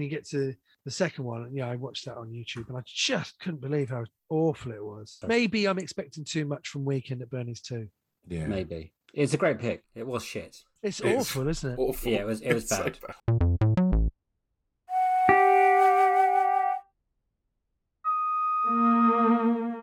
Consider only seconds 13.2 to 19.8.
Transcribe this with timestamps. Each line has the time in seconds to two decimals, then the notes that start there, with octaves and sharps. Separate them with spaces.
13.28 A#2
13.41 F2
13.61 A2
13.77 F#3
13.92 A1
14.89 F#5
15.29 G4
18.06 D#6
18.67 A#3